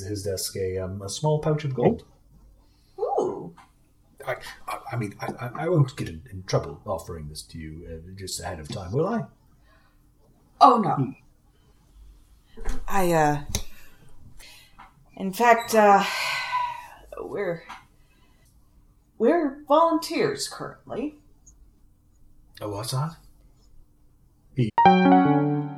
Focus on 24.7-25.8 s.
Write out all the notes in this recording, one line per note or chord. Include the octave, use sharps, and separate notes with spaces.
A#5
F#3 G5
C#4
F#5
D3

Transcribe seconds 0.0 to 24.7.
his desk a, um, a small pouch of gold. ooh. I, I, I mean, I, I- I won't get in, in trouble offering this to you uh, just ahead of time, will I? Oh no. I uh in fact uh we're we're volunteers currently. Oh, what's that? He,